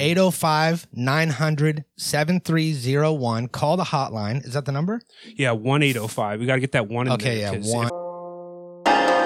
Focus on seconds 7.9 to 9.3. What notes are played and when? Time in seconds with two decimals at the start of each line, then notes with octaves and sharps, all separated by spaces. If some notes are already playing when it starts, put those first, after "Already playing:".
Already playing: F3
8.86 D#3 G3 C#4 F4 G#4 C5
9.08 F3